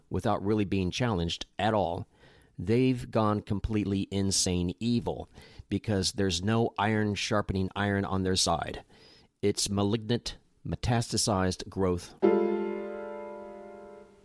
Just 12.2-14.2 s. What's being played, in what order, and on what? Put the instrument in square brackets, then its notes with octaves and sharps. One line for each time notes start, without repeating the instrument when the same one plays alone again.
[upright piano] G3 G#3 F4 A4